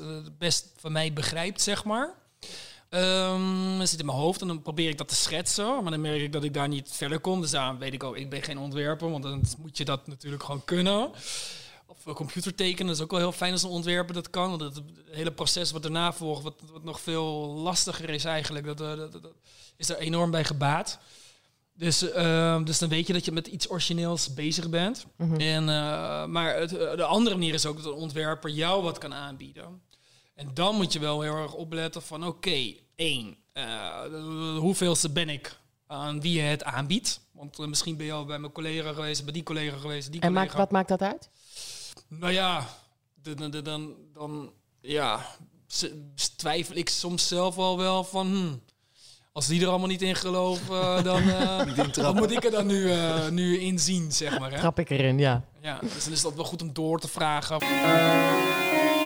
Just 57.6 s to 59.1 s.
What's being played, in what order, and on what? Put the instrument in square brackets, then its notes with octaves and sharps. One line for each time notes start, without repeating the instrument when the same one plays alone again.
[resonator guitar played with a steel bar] C#4 [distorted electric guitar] F4
[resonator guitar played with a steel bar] E3
C#4
F#3
F#3
D#4